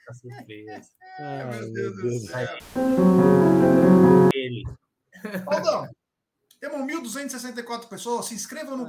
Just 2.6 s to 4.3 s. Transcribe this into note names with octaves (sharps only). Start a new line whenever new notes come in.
C4
F#3
C#3
E4
C4
F#3
C#3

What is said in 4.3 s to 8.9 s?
Ele. Aldão, Temos 1.264 pessoas. Se inscrevam no É.